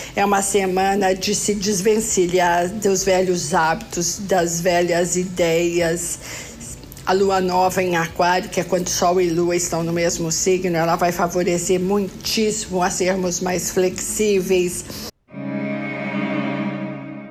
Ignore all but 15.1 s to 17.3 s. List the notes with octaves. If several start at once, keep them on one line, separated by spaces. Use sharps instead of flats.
C#3 G3 G#3 D#4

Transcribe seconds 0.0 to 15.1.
é uma semana de se desvencilhar dos velhos hábitos, das velhas ideias. A lua nova em Aquário, que é quando Sol e Lua estão no mesmo signo, ela vai favorecer muitíssimo a sermos mais flexíveis,